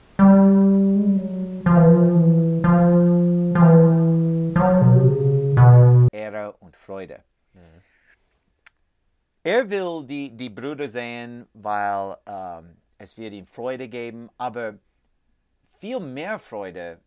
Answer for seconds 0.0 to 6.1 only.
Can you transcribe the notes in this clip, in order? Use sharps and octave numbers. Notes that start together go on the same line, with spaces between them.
G3
G#3
G3
F#3
F3
E3
F3
E3
F3
F3
E3
F3
F#3
B2
C3
C#3
B2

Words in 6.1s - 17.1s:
Ehre und Freude. Er will die, die Brüder sehen, weil ähm, es wird ihm Freude geben, aber viel mehr Freude